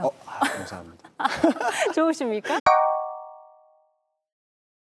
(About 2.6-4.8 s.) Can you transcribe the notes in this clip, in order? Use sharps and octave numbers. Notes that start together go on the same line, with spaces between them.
D#5 F#5 G5 A#5 C#6 D6